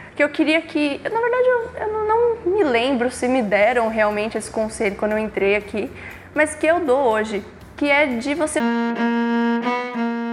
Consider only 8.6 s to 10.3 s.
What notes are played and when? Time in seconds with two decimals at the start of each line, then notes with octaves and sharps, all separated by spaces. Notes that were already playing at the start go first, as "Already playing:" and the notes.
Already playing: A#3
8.96 A#3
9.63 B3
9.96 A#3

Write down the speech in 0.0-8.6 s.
que eu queria que, na verdade, eu, eu não me lembro se me deram realmente esse conselho quando eu entrei aqui, mas que eu dou hoje, que é de você